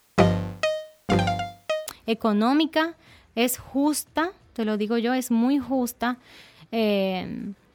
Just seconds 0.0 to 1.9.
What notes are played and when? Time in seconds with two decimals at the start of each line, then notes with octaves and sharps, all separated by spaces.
0.18 G1 G2 F3 D#5
0.63 D#5
1.09 G1 G2 F3 F5
1.19 G5
1.27 F5
1.39 F5
1.70 D#5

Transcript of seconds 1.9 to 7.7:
económica, es justa, te lo digo yo, es muy justa. Eh,